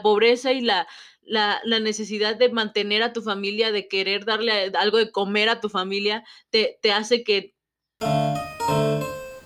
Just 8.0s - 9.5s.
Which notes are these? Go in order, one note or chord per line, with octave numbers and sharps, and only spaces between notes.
D3 A3 F5
D#5
A#4
D3 A3 C5
C5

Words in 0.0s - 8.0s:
pobreza y la, la, necesidad de mantener a tu familia, de querer darle algo de comer a tu familia, te, te hace que